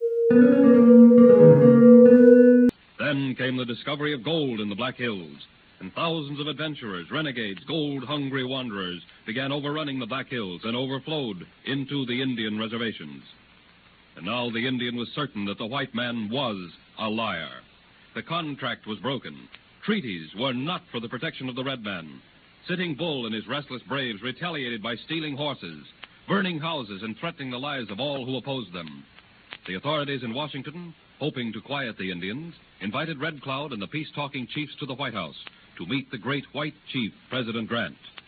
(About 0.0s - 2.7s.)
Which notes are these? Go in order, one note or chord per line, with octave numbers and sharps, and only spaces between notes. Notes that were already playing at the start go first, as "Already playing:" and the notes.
Already playing: A#4
B3 B4
C#4
C#4
A#3
A#3
A#3
G#3
D#3
C#3
A#3
B3 A#4
B4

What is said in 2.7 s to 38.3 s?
Then came the discovery of gold in the Black Hills, and thousands of adventurers, renegades, gold hungry wanderers began overrunning the Black Hills and overflowed into the Indian reservations. And now the Indian was certain that the white man was a liar. The contract was broken. Treaties were not for the protection of the red man. Sitting Bull and his restless braves retaliated by stealing horses, burning houses, and threatening the lives of all who opposed them. The authorities in Washington, hoping to quiet the Indians, invited Red Cloud and the peace talking chiefs to the White House to meet the great white chief, President Grant.